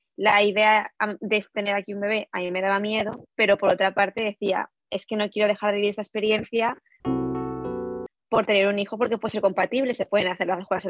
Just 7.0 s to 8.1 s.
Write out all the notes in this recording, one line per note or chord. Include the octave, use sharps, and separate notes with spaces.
C2 C3 F#3 C4 E4 F#4 A4
F#4 A4
F#2 F#3 B3 G4 B4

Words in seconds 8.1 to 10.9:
por tener un hijo porque puede ser compatible, se pueden hacer las dos cosas a